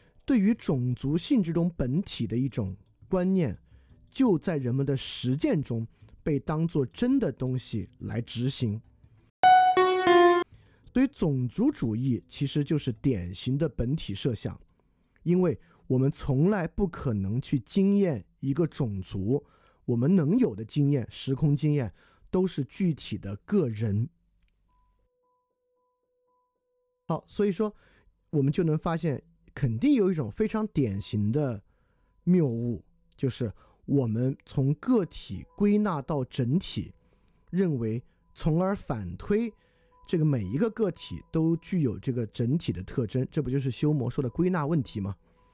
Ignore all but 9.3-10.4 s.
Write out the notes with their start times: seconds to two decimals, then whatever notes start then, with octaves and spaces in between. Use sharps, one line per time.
9.43 F#5
9.77 F#4
10.07 F4